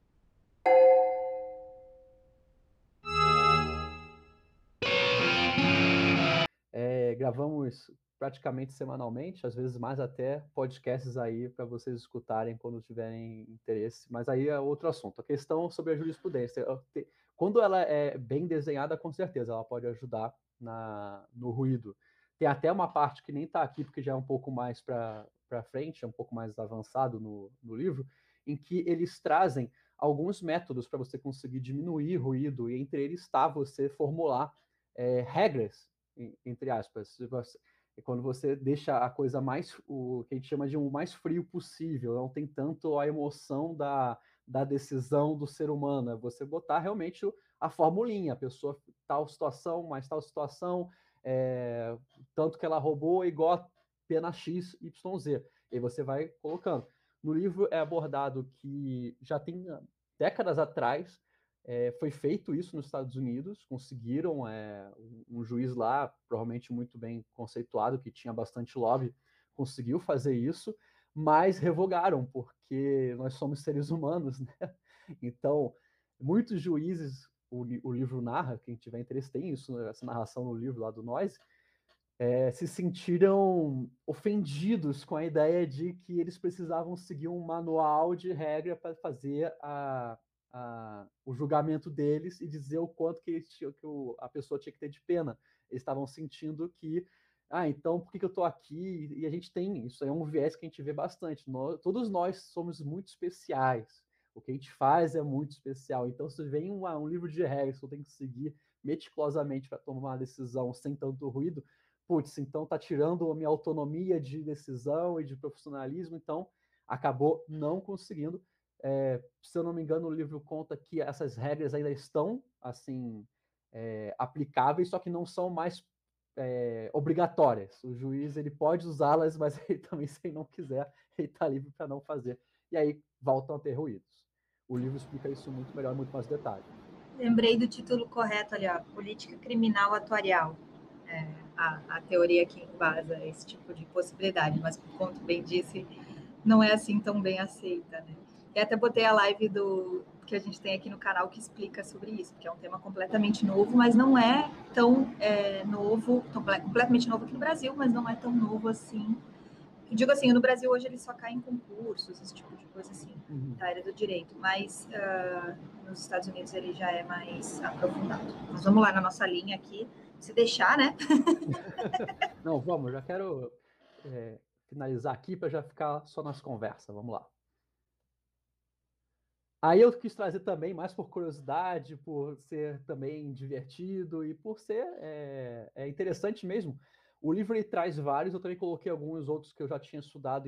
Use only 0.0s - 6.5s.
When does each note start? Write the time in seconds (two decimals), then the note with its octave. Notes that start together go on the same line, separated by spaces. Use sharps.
0.66 D#4 C5 F#5 A5
3.05 D#2 G#4 E6
4.83 B4 C#5
5.21 C4 F4
5.58 F3 C#4
6.16 F3 E4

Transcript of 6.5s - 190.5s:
É, gravamos praticamente semanalmente, às vezes mais até podcasts aí para vocês escutarem quando tiverem interesse, mas aí é outro assunto. A questão sobre a jurisprudência, quando ela é bem desenhada, com certeza ela pode ajudar na, no ruído. Tem até uma parte que nem está aqui, porque já é um pouco mais para frente, é um pouco mais avançado no, no livro, em que eles trazem alguns métodos para você conseguir diminuir ruído, e entre eles está você formular é, regras, entre aspas. Quando você deixa a coisa mais, o que a gente chama de um mais frio possível, não tem tanto a emoção da, da decisão do ser humano, é você botar realmente a formulinha, a pessoa tal situação, mais tal situação, é, tanto que ela roubou é igual a pena X, Y, Z. E você vai colocando. No livro é abordado que já tem décadas atrás é, foi feito isso nos Estados Unidos, conseguiram é, um, um, juiz lá, provavelmente muito bem conceituado, que tinha bastante lobby, conseguiu fazer isso, mas revogaram, porque nós somos seres humanos, né? Então, muitos juízes o, o livro narra, quem tiver interesse tem isso, essa narração no livro lá do Nós, é, se sentiram ofendidos com a ideia de que eles precisavam seguir um manual de regra para fazer a, a, o julgamento deles e dizer o quanto que, tinham, que o, a pessoa tinha que ter de pena. Eles estavam sentindo que, ah, então por que, que eu estou aqui? E a gente tem, isso é um viés que a gente vê bastante. Nós, todos nós somos muito especiais. O que a gente faz é muito especial. Então, se vem um, um livro de regras que eu tenho que seguir meticulosamente para tomar uma decisão sem tanto ruído, putz, então tá tirando a minha autonomia de decisão e de profissionalismo, então acabou não conseguindo. É, se eu não me engano, o livro conta que essas regras ainda estão assim é, aplicáveis, só que não são mais é, obrigatórias. O juiz ele pode usá-las, mas ele também, se ele não quiser, ele está livre para não fazer. E aí voltam a ter ruídos. O livro explica isso muito melhor, muito mais detalhe. Lembrei do título correto ali, ó, Política Criminal Atuarial. É, a, a teoria que embasa esse tipo de possibilidade, mas, como tu bem disse, não é assim tão bem aceita, né? E até botei a live do que a gente tem aqui no canal que explica sobre isso, porque é um tema completamente novo, mas não é tão é, novo, tão, completamente novo aqui no Brasil, mas não é tão novo assim digo assim, no Brasil hoje ele só cai em concursos, esse tipo de coisa assim, uhum. da área do direito, mas uh, nos Estados Unidos ele já é mais aprofundado. Mas vamos lá na nossa linha aqui, se deixar, né? Não, vamos, já quero é, finalizar aqui para já ficar só nas conversas, vamos lá. Aí eu quis trazer também, mais por curiosidade, por ser também divertido e por ser é, é interessante mesmo. O livro ele traz vários, eu também coloquei alguns outros que eu já tinha estudado